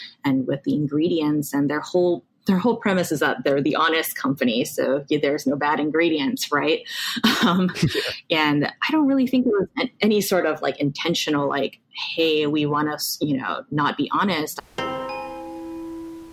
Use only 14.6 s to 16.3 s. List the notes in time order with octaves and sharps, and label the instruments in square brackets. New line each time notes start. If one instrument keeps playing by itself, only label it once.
[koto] C4 [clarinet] E4 [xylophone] A#5 C6
[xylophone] G#5